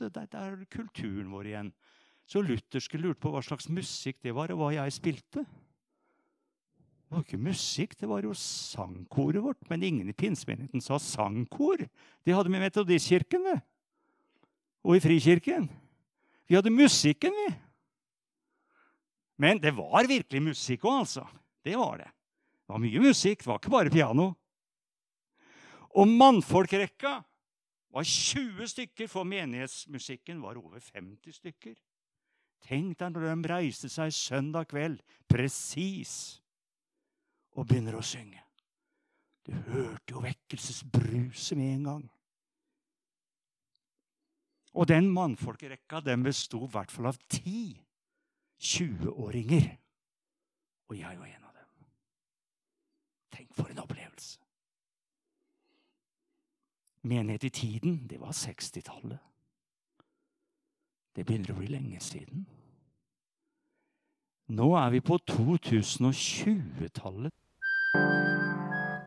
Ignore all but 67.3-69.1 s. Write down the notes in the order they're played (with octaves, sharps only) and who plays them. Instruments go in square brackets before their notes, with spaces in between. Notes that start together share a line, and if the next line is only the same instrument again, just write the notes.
[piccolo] G6
[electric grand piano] D3 F3 G3
[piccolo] G#6